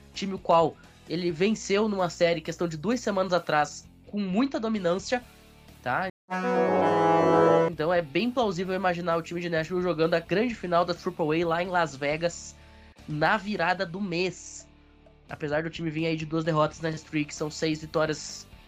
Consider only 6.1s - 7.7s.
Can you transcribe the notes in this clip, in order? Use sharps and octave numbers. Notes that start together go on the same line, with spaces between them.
F#3
B3
E3
G#2
F#2
G#2 E3
F#2
G#2
A#2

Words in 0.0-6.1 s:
time o qual ele venceu numa série questão de duas semanas atrás com muita dominância, tá?